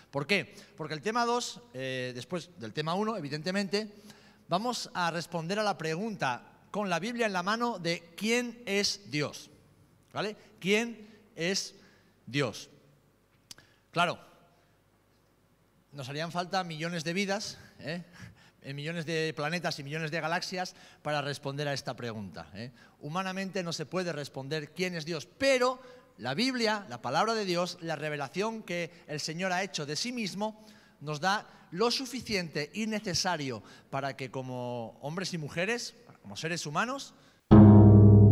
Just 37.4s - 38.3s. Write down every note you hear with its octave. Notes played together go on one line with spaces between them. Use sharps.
C2 G#2